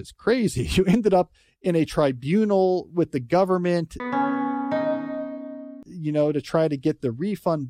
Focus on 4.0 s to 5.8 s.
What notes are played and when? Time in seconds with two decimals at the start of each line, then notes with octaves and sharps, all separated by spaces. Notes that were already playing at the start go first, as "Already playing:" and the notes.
Already playing: B3
4.12 C#4
4.71 D#4